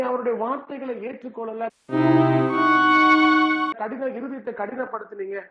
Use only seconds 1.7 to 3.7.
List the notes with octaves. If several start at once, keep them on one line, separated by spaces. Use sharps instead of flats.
C3 D#4 E4
D#4 F#5 C#6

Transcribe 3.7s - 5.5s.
கடின இருதயத்தை கடினப்படுத்தினீங்க